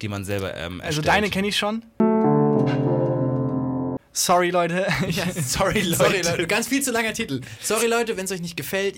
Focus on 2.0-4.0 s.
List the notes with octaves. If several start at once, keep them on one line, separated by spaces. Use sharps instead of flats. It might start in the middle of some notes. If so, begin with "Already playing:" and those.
Already playing: F#3 A3
D3
F1
F2
F1
F1